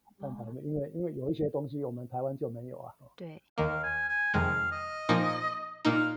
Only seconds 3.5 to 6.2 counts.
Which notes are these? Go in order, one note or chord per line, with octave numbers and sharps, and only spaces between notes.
D#2 D#3 A#3 F5
G#5
G#5
F2 C3 D#3 G#3 F5
D#5
A#2 F3 A#3 D#4
A#2 A#3 D#4 F5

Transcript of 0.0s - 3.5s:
看百分比，因为因为有一些东西我们台湾就没有啊。对。